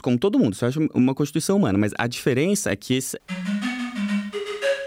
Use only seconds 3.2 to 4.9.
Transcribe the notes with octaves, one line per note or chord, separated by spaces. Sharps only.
F#3
G#3
B3
B3
G#3
G#3
G#4
G#4
C#5